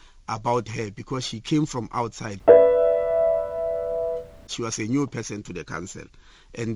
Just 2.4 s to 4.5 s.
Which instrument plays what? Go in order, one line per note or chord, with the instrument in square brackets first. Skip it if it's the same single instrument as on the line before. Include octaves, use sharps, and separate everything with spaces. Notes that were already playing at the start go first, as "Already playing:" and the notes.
[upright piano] B4 D5 E5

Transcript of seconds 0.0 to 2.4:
about her because she came from outside.